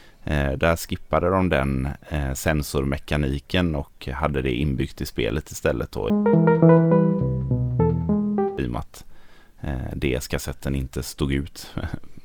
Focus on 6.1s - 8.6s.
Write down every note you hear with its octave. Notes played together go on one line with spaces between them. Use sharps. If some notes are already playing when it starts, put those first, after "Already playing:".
Already playing: G#3
A#4
E3
A#4
E3
B4
G3 B4
C2
B2
E2 A4
G#3
G4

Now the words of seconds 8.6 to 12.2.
i och med att eh, DS-kassetten inte stod ut